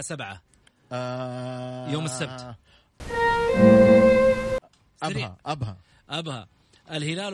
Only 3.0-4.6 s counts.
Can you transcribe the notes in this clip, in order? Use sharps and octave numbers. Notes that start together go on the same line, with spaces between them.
A#4
A2 G3 A#3 C5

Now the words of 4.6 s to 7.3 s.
سريع. ابها أبها. أبها. الهلال